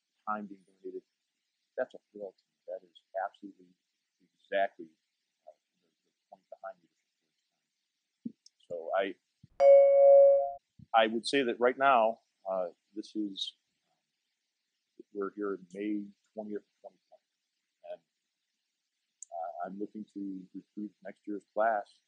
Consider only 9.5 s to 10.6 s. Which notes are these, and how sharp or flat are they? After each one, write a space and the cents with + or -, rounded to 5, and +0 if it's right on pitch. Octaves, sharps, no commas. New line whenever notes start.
C#5 +5 F5 +0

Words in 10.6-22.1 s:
I would say that right now, uh, this is, we're here May 20th, 2020. And uh, I'm looking to recruit next year's class.